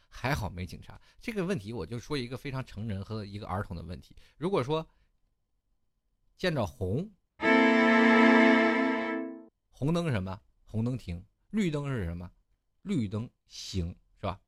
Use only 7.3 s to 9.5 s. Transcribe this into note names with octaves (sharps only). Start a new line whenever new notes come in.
A#3 C4 E4 A4